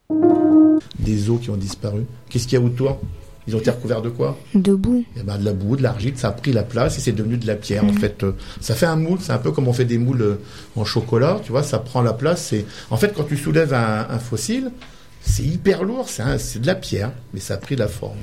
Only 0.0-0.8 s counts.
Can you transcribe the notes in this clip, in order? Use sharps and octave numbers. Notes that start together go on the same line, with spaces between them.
D#4
F4
D#4
D#4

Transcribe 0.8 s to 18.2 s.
des os qui ont disparu? Qu'est-ce qu'il y a autour? Ils ont été recouverts de quoi? Debout. Eh ben, de la boue, de l'argile, ça a pris la place et c'est devenu de la pierre. En Mhm. fait, ça fait un moule, c'est un peu comme on fait des moules euh, en chocolat, tu vois, ça prend la place. C'est En fait, quand tu soulèves un, un fossile, c'est hyper lourd, c'est un- c'est de la pierre, mais ça a pris la forme.